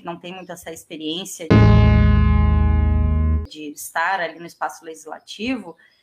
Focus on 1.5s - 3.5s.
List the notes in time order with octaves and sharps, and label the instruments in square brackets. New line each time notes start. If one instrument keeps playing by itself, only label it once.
[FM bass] A1 [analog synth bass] D#2 [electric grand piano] G#3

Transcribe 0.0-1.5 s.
não tem muito essa experiência